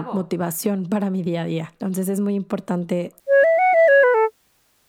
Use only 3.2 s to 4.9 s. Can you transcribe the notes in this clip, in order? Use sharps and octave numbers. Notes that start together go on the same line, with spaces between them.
C#5
E5
F#5
E5
C#5
B4
A4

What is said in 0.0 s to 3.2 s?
motivación para mi día a día. Entonces es muy importante